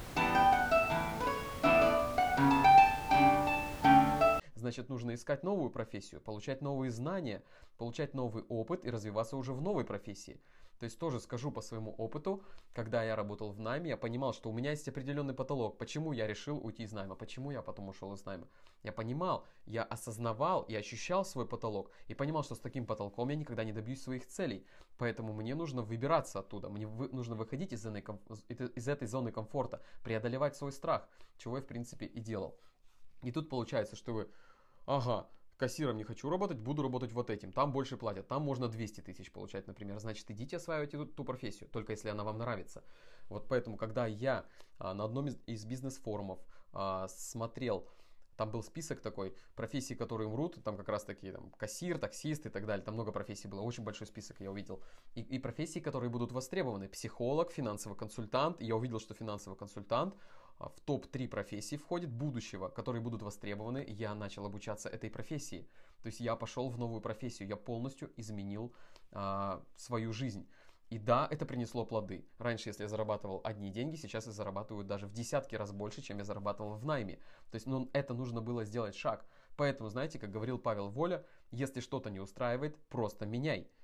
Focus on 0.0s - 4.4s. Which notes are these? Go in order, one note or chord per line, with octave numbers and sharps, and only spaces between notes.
E3 G3 B3 A5
G5
F#5
E5
A2 E3
B4
C#5
A2 E3 B3 D4 E5
D5
F#5
C#3 F#3 B3
A5
G5
A5
C#3 G3 D4 G5
A5
D3 A3 C#4 G5
E5